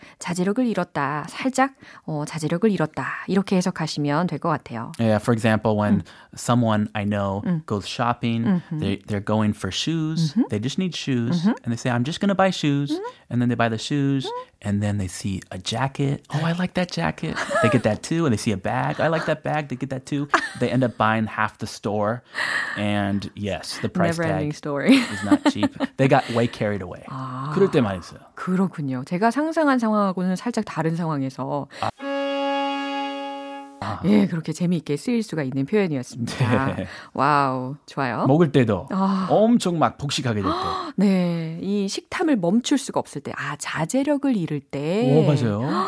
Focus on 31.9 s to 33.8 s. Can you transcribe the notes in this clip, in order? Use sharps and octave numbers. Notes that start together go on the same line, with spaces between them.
C#4 G#4 C#5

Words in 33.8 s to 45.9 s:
예, 그렇게 재미있게 쓰일 수가 있는 표현이었습니다. 네. wow, 좋아요. 먹을 때도 엄청 막 폭식하게 될 때. 네, 이 식탐을 멈출 수가 없을 때, 아 자제력을 잃을 때, 오, 맞아요.